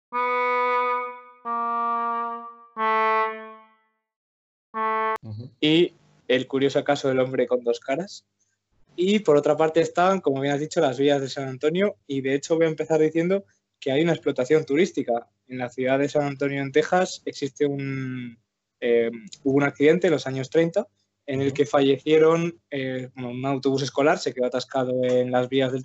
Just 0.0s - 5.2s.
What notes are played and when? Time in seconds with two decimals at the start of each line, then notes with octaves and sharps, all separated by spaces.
0.14 B3
1.46 A#3
2.78 A3
4.75 A3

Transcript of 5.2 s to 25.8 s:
y el curioso caso del hombre con dos caras. Y por otra parte están, como bien has dicho, las vías de San Antonio. Y de hecho voy a empezar diciendo que hay una explotación turística. En la ciudad de San Antonio, en Texas, existe un, eh, hubo un accidente en los años 30 en el que fallecieron, eh, un autobús escolar se quedó atascado en las vías del